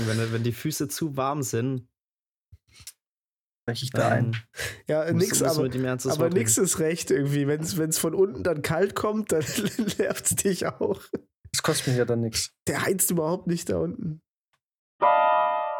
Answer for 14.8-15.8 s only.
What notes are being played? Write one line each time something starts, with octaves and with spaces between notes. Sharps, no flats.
D5 D#5 F5 A5 B5